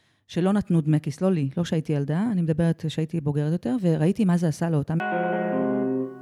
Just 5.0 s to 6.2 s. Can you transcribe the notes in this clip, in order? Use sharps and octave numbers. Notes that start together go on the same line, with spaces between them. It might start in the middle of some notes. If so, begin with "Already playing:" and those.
Already playing: G#3 F#4
F3
G#3
C3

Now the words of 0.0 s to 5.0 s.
שלא נתנו דמי כיס, לא לי, לא שהייתי ילדה, אני מדברת שהייתי בוגרת יותר, וראיתי מה זה עשה לאותם